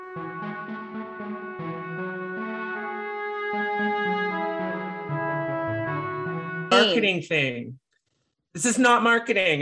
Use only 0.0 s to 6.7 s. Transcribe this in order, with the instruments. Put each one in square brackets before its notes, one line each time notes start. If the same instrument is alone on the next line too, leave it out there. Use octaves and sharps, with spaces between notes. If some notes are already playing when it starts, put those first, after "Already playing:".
Already playing: [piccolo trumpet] F#4
[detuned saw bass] E3
G#3
A3
A3
[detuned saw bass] G#3 [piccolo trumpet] F#4
[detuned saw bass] E3
F#3
A3
[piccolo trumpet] G#4
[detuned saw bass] G#3
G#3
F#3
[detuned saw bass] G#3 [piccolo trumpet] E4
[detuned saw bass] F#3
[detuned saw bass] E3 [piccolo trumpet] G#4
[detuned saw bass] D3 [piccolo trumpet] E4
[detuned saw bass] D3
C#3
A2
[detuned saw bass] D3 [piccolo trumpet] F#4
[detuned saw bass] E3 [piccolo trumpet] F#4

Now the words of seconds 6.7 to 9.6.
a marketing thing this is not marketing.